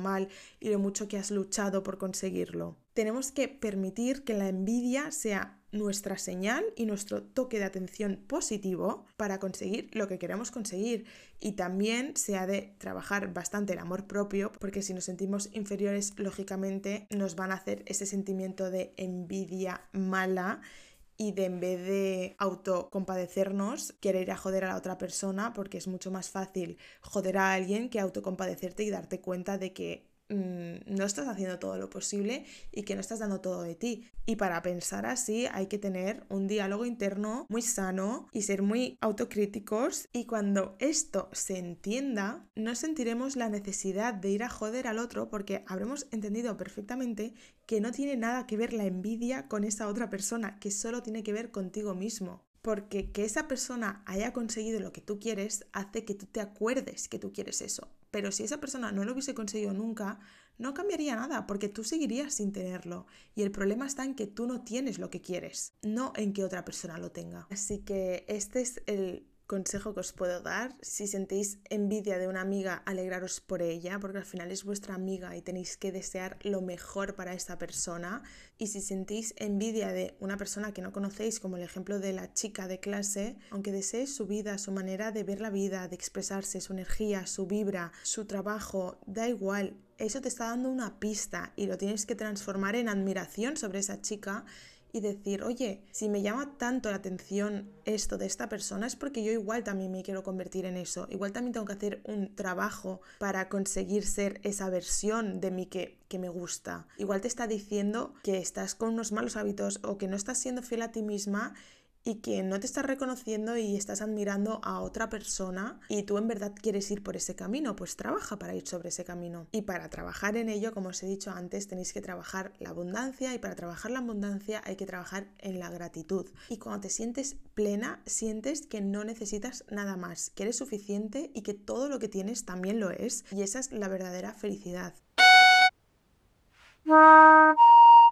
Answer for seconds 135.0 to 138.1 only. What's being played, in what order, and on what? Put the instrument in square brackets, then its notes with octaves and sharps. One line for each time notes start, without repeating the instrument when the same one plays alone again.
[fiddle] F#5
[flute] D#4
A#5